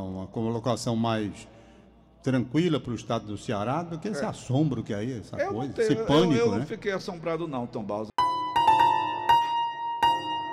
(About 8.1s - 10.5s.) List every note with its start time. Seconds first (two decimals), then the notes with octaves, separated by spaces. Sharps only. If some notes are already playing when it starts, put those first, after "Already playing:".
8.18 B5
8.56 A#5
8.67 A5
8.80 A#5
9.29 A#5
10.03 A#5